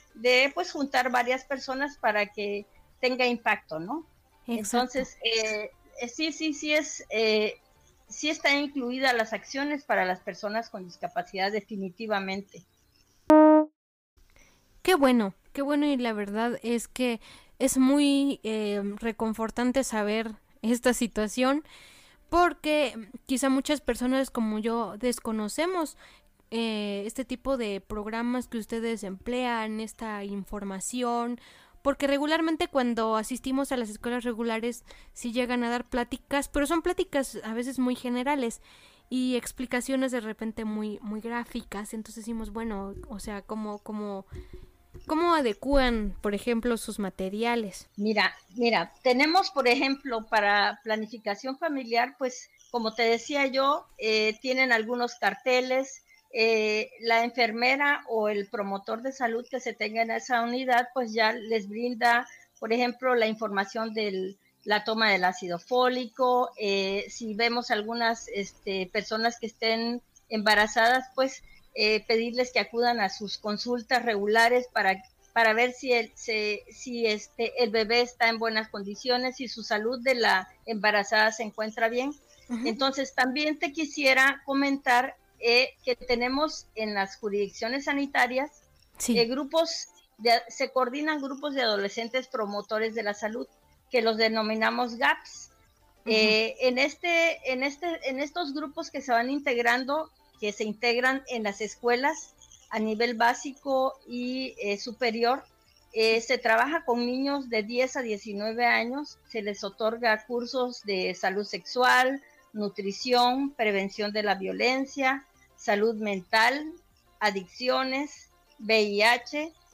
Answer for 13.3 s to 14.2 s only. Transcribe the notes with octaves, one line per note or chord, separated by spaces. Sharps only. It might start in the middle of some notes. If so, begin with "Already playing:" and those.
Already playing: D#4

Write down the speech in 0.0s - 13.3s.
de pues juntar varias personas para que tenga impacto, ¿no? Entonces, eh, eh, sí, sí, sí es, eh, sí está incluida las acciones para las personas con discapacidad definitivamente.